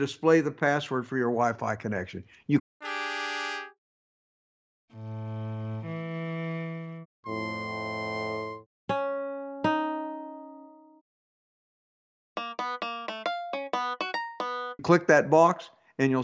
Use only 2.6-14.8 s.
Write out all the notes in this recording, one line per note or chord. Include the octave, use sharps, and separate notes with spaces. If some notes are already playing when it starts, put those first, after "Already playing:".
D4 G4 G#4
A2
E3
F2 A2 C6
C#4
D#4
A#3
B3
A#3
A3
F5
C#4
B3
F#4
A#5
B3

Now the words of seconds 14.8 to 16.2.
click that box and you'll